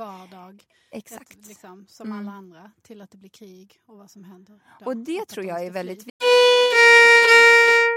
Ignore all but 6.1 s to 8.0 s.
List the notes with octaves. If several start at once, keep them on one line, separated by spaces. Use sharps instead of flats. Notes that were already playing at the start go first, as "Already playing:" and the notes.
B4
A#4
A#4